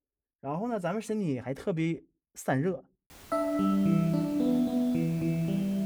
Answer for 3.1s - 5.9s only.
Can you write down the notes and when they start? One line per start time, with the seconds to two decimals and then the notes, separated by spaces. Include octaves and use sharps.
3.32 D4 E5
3.59 G3
3.86 E3
4.13 D4
4.40 B3
4.67 B3
4.95 E3
5.21 E3
5.48 G3